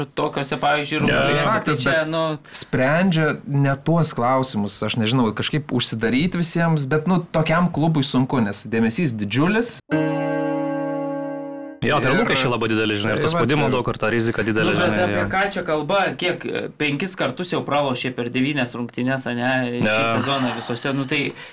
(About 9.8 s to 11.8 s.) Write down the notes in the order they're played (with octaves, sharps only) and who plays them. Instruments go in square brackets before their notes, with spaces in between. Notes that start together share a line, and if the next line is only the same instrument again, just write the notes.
[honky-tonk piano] D#3 [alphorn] C#4